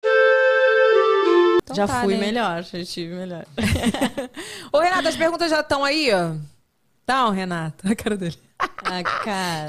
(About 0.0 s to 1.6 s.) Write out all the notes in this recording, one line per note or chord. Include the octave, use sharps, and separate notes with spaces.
A4 C5
G4
F4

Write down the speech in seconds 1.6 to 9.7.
Então já tá, fui né? melhor, já tive melhor. Ô, Renata, as perguntas já estão aí, ó. Tá, Renato. A cara dele. ah, cara.